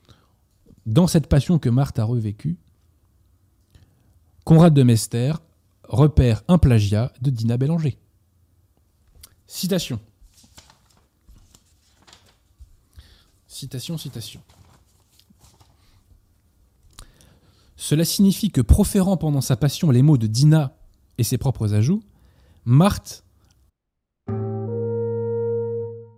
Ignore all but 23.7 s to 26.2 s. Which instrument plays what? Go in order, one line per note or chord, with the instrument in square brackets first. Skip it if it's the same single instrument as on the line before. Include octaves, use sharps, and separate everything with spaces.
[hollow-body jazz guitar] A2 [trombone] G4
[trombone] A#4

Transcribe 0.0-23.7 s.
dans cette passion que Marthe a revécue, Conrad de Mester repère un plagiat de Dina Bélanger. Citation. Citation, citation. Cela signifie que proférant pendant sa passion les mots de Dina et ses propres ajouts, Marthe